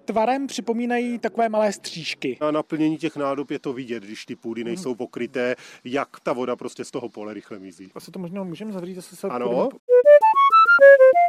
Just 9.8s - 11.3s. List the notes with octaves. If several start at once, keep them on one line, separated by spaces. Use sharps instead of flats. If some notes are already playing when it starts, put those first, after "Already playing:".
B4
D5
A5
C#6
E6
F6
C#5
C5
F5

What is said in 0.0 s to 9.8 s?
Tvarem připomínají takové malé střížky. Na naplnění těch nádob je to vidět, když ty půdy nejsou pokryté, jak ta voda prostě z toho pole rychle mizí. Asi to možná můžeme zavřít, zase se ano?